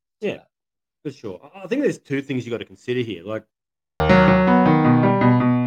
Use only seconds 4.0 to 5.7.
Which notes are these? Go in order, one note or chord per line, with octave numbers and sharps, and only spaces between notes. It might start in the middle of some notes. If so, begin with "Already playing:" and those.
Already playing: D#2
F#3
F#3
B3
D#3
B2
G3
B2
B2